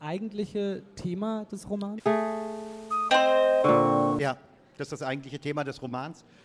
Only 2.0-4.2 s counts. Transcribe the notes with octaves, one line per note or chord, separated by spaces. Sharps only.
A3 G#4
D#6
C4 C5 D#5
A#2 D3 C#6